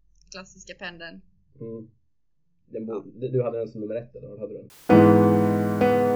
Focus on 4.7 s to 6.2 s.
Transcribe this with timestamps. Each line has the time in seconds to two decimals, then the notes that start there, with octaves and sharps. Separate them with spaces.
4.89 G#2 E3 G#3 B3
5.81 B3